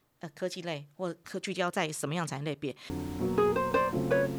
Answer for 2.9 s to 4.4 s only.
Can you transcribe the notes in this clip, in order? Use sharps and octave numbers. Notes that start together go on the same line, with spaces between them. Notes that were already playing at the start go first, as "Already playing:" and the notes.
Already playing: F2 D3 F#3
B2 F#3 A#3
G#4
C5
C5 D5
C#3 F#3 A3 C4 F4
B4 C#5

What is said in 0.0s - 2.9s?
呃科技类或者科聚焦在什么样产业类别，